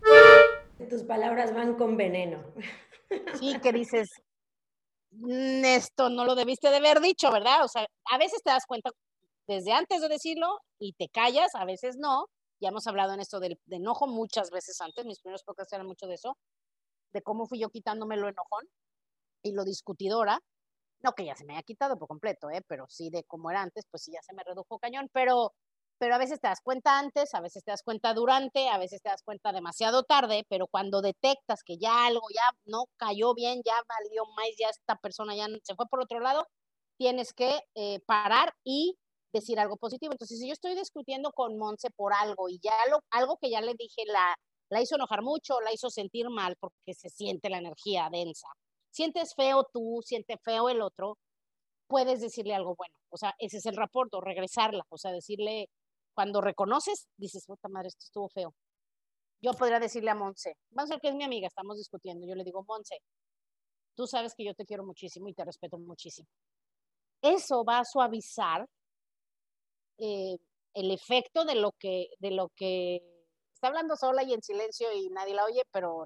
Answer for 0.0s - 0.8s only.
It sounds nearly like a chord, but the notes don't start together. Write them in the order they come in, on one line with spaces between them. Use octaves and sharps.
A4 D5 A#4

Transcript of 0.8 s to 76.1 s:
tus palabras van con veneno. Sí, que dices, mm, esto no lo debiste de haber dicho, ¿verdad? O sea, a veces te das cuenta desde antes de decirlo y te callas, a veces no. Ya hemos hablado en esto del, de enojo muchas veces antes, mis primeros podcasts eran mucho de eso, de cómo fui yo quitándome lo enojón y lo discutidora. No que ya se me haya quitado por completo, ¿eh? pero sí de cómo era antes, pues sí ya se me redujo cañón, pero, pero a veces te das cuenta antes, a veces te das cuenta durante, a veces te das cuenta demasiado tarde, pero cuando detectas que ya algo ya no cayó bien, ya valió más, ya esta persona ya se fue por otro lado, tienes que eh, parar y decir algo positivo. Entonces, si yo estoy discutiendo con Monse por algo y ya lo, algo que ya le dije la, la hizo enojar mucho, la hizo sentir mal porque se siente la energía densa. Sientes feo tú, siente feo el otro, puedes decirle algo bueno. O sea, ese es el reporte, regresarla. O sea, decirle, cuando reconoces, dices, puta madre, esto estuvo feo. Yo podría decirle a Monse, ver que es mi amiga, estamos discutiendo. Yo le digo, Monse, tú sabes que yo te quiero muchísimo y te respeto muchísimo. Eso va a suavizar eh, el efecto de lo que, de lo que está hablando sola y en silencio y nadie la oye, pero